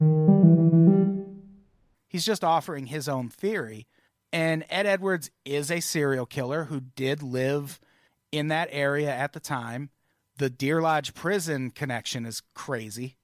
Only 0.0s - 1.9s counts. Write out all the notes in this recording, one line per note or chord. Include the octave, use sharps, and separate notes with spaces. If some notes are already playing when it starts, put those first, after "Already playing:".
Already playing: D#3
G3
E3
E3
E3
G3